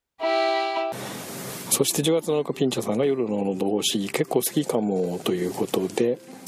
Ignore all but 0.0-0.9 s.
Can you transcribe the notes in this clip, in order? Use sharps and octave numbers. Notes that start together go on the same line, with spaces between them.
E4 G4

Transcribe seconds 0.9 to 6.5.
そして10月7日ピンチャさんが夜の喉越し結構好きかもということで